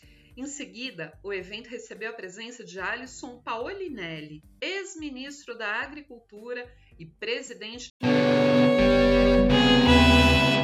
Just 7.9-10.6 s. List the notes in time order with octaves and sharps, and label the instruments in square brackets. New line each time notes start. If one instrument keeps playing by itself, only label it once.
[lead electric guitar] B2 D3 [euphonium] B3 [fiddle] C#5
[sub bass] F#1 [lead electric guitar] G3
[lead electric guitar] C#2 C3 [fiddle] G#4
[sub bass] D#2 [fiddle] B4 E5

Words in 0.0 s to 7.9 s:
Em seguida, o evento recebeu a presença de Alisson Paolinelli, ex-ministro da Agricultura e presidente